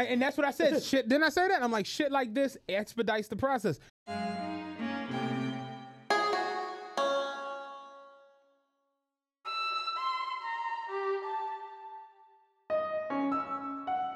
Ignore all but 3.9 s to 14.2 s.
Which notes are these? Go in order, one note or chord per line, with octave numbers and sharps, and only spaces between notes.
F#2 G#3 F5
D#4
A#3 C#4
A2 C3 G5
G#4
F#4
C#4
E6
C6
A#5
G4
A5
D#5
C#4
E6
F#5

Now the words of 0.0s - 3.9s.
I, and that's what I said. shit, didn't I say that? I'm like, shit like this expedites the process.